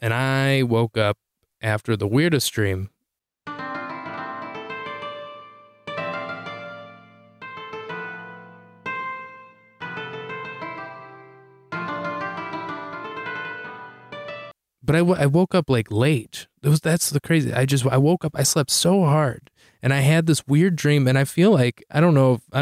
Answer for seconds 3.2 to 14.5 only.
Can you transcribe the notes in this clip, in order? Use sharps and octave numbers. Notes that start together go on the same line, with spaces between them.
D4
C4
F4
E4
A2 G3 B3 E4
C4 D4
E4
A4
C5
D5
D5
D5
A2 F3 C4 E5
F5
F5
D5
C5
A4
A4
A2 F3 B3 B4
C5
C3 F3 B3 B4
A4
A4
C5
C5
E4
G4
A2 F3 A3 F4
D4
F4
G4
E4
E4
D4
F4
A4
C5
B4
A4
B4
B2 G3 B3
D5
E5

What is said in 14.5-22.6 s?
but I, w- I woke up like late. It was, that's the crazy. I just, I woke up, I slept so hard and I had this weird dream and I feel like, I don't know, if, I